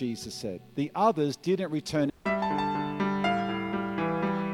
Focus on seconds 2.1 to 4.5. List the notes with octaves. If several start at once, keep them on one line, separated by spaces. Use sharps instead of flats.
G3 E5
A5
D3
A5
D3
G3
A2 F5
A2
G3
E3
G3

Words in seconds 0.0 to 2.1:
Jesus said. The others didn't return